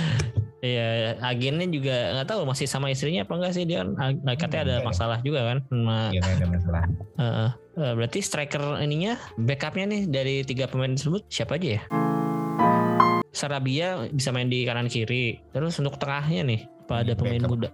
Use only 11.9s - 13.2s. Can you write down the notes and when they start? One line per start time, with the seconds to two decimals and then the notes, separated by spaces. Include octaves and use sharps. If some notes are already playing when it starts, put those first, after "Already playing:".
Already playing: C#3 E3 A3 C6
12.58 A#2 F3 G#3 B5
13.00 C6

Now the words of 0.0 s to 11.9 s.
Iya, agennya juga nggak tahu masih sama istrinya apa enggak sih dia kan ag- katanya ada Enggak ya. masalah juga kan sama Iya ada masalah. Heeh. Eh, berarti striker ininya backupnya nih dari tiga pemain tersebut siapa aja ya?